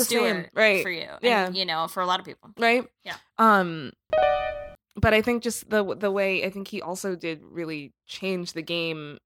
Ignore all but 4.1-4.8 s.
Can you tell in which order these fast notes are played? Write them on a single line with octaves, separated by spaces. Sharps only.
D#5 F#5 D5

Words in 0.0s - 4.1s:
same. Stewart Right. for you? And, Yeah. you know, for a lot of people. right? Yeah. Um,